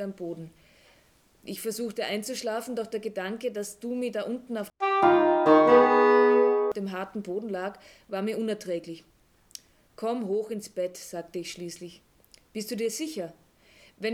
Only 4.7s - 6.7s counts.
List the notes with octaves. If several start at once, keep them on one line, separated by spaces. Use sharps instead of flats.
G4
D#4 F4 G5 B5
D#3 G5 C#6
B3 G#4 B4